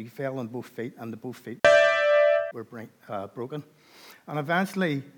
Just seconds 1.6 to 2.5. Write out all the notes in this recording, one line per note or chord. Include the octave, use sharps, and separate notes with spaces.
D5 E5 G6